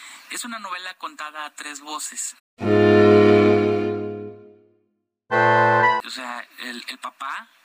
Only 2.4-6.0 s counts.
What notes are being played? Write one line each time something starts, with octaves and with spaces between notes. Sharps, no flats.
G#2 B3 F4
A#2 A3 B4 C5 G5 A5
B5